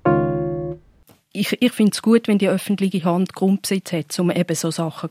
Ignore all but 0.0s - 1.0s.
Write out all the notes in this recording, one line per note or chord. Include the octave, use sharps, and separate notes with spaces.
C#2 D#3 F4 C#5